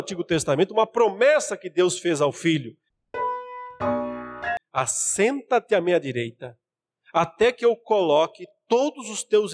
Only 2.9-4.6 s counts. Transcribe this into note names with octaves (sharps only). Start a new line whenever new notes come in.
B4
B1 D5 G#5 C#6 D#6
F5 G#6 A#6 E7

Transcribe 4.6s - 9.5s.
Assenta-te à minha direita, até que eu coloque todos os teus